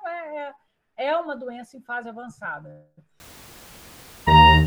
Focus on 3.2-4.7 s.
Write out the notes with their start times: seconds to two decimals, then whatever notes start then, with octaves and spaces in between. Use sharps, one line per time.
4.27 D#2 A#5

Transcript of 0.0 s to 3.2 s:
é, é é uma doença em fase avançada.